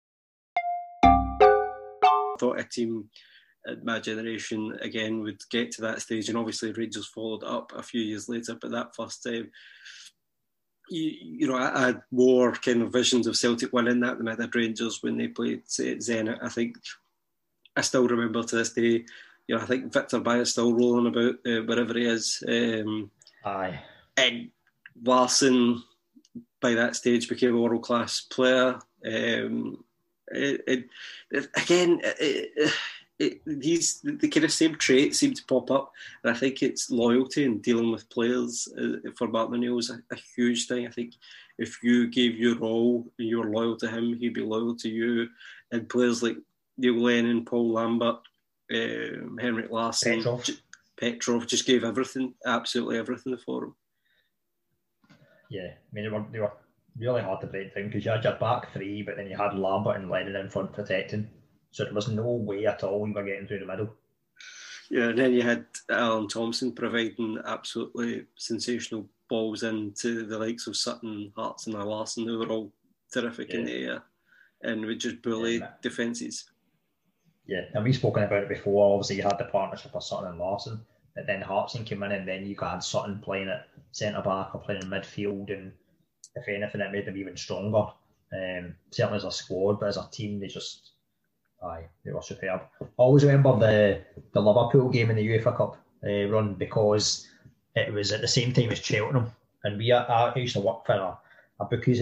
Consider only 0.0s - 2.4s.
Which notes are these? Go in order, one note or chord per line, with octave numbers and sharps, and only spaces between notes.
F5
B1 G2 C4 F5 G5 D6
G#4 C5 F#5 G5 D6 F#6
G#4 F#5 A5 C6 D6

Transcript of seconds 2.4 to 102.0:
thought a team at my generation again would get to that stage, and obviously Rangers followed up a few years later. But that first time, you, you know, I, had more kind of visions of Celtic winning that than I did Rangers when they played say, Zenit. I think I still remember to this day. You know, I think Victor Baía still rolling about uh, wherever he is. Um, Aye. And Larsson, by that stage, became a world class player. Um, it, it, it, again, it, these the kind of same traits seem to pop up, and I think it's loyalty and dealing with players uh, for Martin O'Neill is a, a, huge thing. I think if you gave your all and you were loyal to him, he'd be loyal to you. And players like Neil Lennon, Paul Lambert, um, Henrik Larsson, Petrov. J- Petrov just gave everything, absolutely everything for him. Yeah, I mean they were, they were really hard to break down because you had your back three, but then you had Lambert and Lennon in front protecting. So there was no way at all we were getting through the middle. Yeah, and then you had Alan Thompson providing absolutely sensational balls into the likes of Sutton, Hartson, and Larsson, who were all terrific yeah. in the air and we just bullied yeah, defences. Yeah, and we've spoken about it before. Obviously, you had the partnership of Sutton and Larsson, but then Hartson came in, and then you had Sutton playing at centre back or playing in midfield, and if anything, it made them even stronger. Um, certainly as a squad, but as a team, they just Aye, they were superb. I always remember the the Liverpool game in the UEFA Cup uh, run because it was at the same time as Cheltenham, and we I used to work for a, a bookies